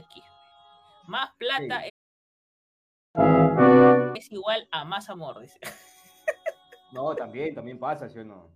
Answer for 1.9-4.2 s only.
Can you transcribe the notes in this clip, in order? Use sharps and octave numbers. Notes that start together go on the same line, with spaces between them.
G#1 E3 G#4 E5 F5
C3 B3 D4 F#4 D5